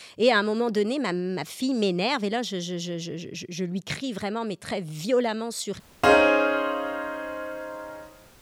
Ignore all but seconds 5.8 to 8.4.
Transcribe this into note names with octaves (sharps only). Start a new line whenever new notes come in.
C#4 D#4 G#4 C5 F5